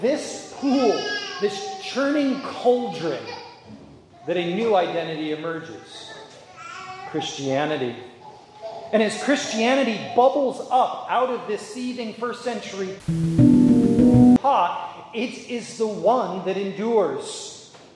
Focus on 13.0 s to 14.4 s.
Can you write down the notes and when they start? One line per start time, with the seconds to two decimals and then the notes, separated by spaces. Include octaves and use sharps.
13.08 E3
13.24 E3
13.38 B2 D4
13.53 G3
13.68 A#3
13.84 G3
13.99 B3 D#4
14.14 B2